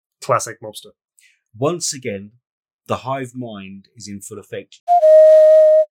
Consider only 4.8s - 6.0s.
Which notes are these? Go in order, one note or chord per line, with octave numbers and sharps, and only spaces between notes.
F5
D#5